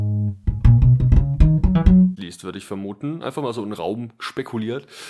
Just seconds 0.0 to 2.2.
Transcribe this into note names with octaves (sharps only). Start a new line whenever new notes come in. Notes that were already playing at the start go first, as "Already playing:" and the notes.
Already playing: G#2
G#2
A#2
B2
B2
B2
C#3
D#3
F#3
E3
F#3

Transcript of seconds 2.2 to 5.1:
liest, würde ich vermuten. Einfach mal so in Raum spekuliert.